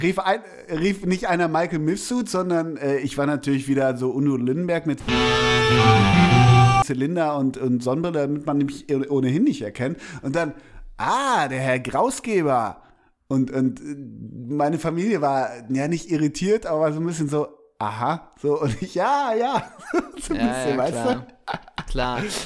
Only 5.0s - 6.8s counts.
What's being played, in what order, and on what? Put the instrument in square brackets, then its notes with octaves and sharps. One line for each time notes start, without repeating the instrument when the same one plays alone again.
[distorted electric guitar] B2 [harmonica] A4
[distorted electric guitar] B2
[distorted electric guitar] A2 [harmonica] G4
[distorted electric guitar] G2
F2
B2
B2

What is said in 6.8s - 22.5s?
Zylinder und, und Sonnenbrille, damit man mich ohnehin nicht erkennt. Und dann, ah, der Herr Grausgeber. Und, und äh, meine Familie war ja nicht irritiert, aber so ein bisschen so, aha, so und ich, ja, ja, so ein Ja, bisschen, ja, weißt klar. du? Klar.